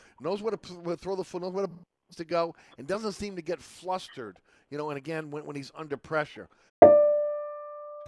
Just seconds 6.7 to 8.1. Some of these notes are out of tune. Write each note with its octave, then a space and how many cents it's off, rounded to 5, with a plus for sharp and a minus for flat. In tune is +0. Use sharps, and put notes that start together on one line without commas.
D5 +10